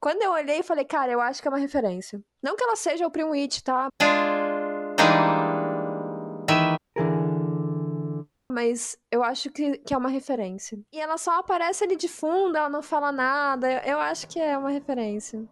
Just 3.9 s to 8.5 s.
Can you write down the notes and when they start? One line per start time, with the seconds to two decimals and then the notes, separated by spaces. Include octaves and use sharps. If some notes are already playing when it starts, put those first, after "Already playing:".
4.00 G#3 D4 F4 G#4
4.98 E3 G3 G#3 A#3 D4 D#4
6.48 D#3 E3 E5
6.96 D3 E3 G#4 A#4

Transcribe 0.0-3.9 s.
Quando eu olhei, falei, cara, eu acho que é uma referência. Não que ela seja o Primo It, tá?